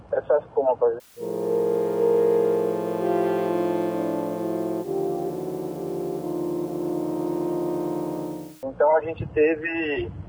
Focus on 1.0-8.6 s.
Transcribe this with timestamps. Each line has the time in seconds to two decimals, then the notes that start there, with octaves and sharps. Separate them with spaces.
1.18 A2 F3 G#4 A#4
3.01 F4 G4
3.47 D#4 F4
3.93 D4 E4
4.38 E4 F#4
4.84 D#2 D3 F3 F4 G4
5.30 E4 F#4
5.75 F4 G4
6.21 D#4 F4
6.67 D#4 F4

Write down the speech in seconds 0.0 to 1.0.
essas compras.